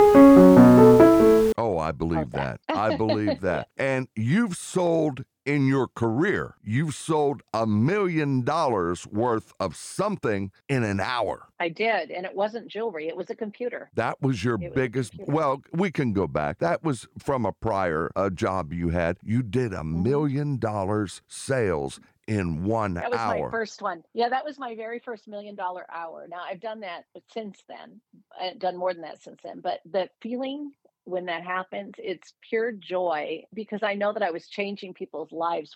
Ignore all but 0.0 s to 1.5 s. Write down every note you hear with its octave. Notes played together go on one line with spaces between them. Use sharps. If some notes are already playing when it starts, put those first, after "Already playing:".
Already playing: G#4
C#4
F#3
B2
A4
E4
A3